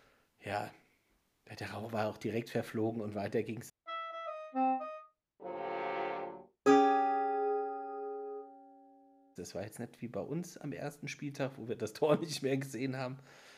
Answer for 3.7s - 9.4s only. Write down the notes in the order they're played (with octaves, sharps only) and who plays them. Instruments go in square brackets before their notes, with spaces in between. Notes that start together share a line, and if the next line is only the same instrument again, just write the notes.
[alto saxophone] E5
E5
D#5
C4
D#5
[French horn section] D2 A#2 F3 F#3 G4 A4
[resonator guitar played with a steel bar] C#4 G4 [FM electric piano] G#4 D#6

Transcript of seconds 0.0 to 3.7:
ja, der Rauch war auch direkt verflogen und weiter ging es.